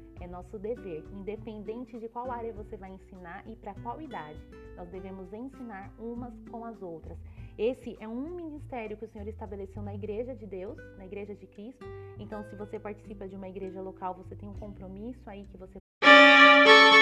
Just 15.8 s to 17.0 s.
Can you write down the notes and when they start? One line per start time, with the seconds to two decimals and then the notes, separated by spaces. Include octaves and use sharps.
16.03 C#4 D5
16.66 A4 C#6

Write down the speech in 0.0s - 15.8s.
é nosso dever, independente de qual área você vai ensinar e para qual idade. Nós devemos ensinar umas com as outras. Esse é um ministério que o Senhor estabeleceu na igreja de Deus, na igreja de Cristo. Então, se você participa de uma igreja local, você tem um compromisso aí que você